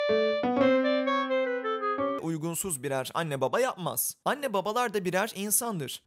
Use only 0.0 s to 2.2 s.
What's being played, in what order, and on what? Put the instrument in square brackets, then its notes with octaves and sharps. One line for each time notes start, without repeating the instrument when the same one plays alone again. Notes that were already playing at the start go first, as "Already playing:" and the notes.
Already playing: [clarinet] D5
[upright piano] A3
B3
C#4
[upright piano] C4 [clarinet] C5
[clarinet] D5
C#5
C5
B4
A4
G#4
[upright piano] C#4 [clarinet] G4